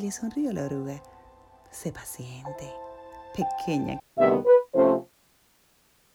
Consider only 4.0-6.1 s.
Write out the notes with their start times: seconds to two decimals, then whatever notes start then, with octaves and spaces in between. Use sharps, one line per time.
4.17 D2 C3 D#3 G3 B3 E5
4.46 B4
4.74 C3 F3 A3 C#4 C5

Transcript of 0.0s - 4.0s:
le sonrió la oruga. Sé paciente, pequeña